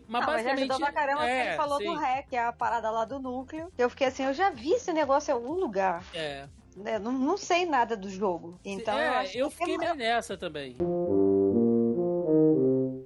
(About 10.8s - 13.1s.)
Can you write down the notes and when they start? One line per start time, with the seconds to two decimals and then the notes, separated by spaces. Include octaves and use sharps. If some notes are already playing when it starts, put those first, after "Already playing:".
Already playing: F3
11.08 G2
11.51 A#2
11.94 F3
12.23 D#3
12.53 C3